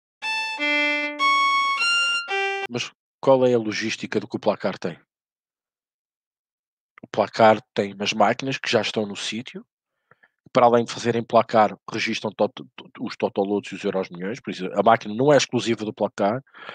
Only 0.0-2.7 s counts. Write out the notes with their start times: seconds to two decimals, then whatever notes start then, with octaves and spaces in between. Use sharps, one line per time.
0.22 A5
0.59 D4
1.19 C#6
1.79 F6
2.28 G4